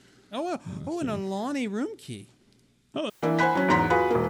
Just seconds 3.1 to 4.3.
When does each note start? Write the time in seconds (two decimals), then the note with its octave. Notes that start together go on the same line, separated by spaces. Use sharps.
3.22 E3 A#3 D4 E4
3.39 C5 F#5 G#5 B5 F#6 B6
3.55 F#3 C#4
3.68 E2 G#2 A#5 C6 B6
3.90 F4 F#4 G#4 B4
4.11 E1 A#3